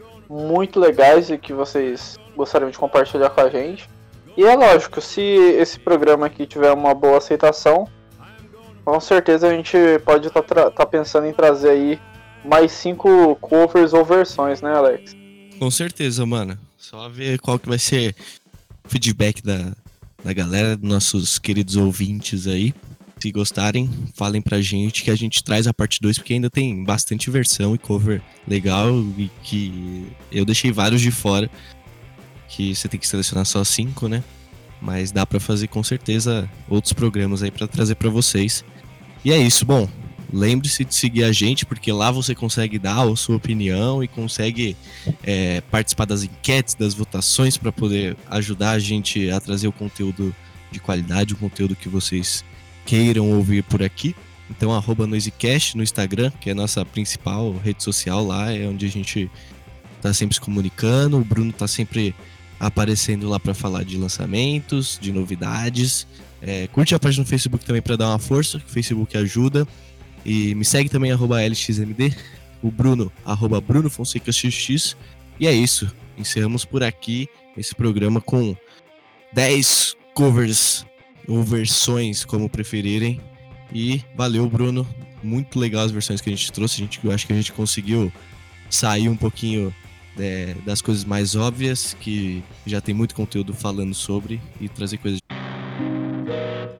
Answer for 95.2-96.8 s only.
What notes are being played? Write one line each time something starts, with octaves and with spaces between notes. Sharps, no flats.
C3 F#3 G3
C4 D#4
A#2 F#3 A#4 B4 D#5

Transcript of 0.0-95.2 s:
muito legais e que vocês gostariam de compartilhar com a gente. E é lógico, se esse programa aqui tiver uma boa aceitação, com certeza a gente pode estar pensando em trazer aí mais cinco covers ou versões, né, Alex? Com certeza, mano. Só ver qual que vai ser o feedback da, da galera, dos nossos queridos ouvintes aí. Se gostarem, falem pra gente que a gente traz a parte 2, porque ainda tem bastante versão e cover legal e que eu deixei vários de fora. Que você tem que selecionar só cinco, né? Mas dá pra fazer com certeza outros programas aí pra trazer pra vocês. E é isso, bom. lembre-se de seguir a gente, porque lá você consegue dar a sua opinião e consegue é, participar das enquetes, das votações para poder ajudar a gente a trazer o conteúdo de qualidade, o conteúdo que vocês queiram ouvir por aqui. Então, arroba NoiseCast no Instagram, que é a nossa principal rede social lá, é onde a gente tá sempre se comunicando. O Bruno tá sempre aparecendo lá para falar de lançamentos, de novidades. É, curte a página no Facebook também para dar uma força, que o Facebook ajuda. E me segue também, arroba LXMD. O Bruno, arroba Bruno Fonseca XX. E é isso. Encerramos por aqui esse programa com 10 covers ou versões, como preferirem. E valeu, Bruno. Muito legal as versões que a gente trouxe. A gente, eu acho que a gente conseguiu sair um pouquinho é, das coisas mais óbvias, que já tem muito conteúdo falando sobre, e trazer coisas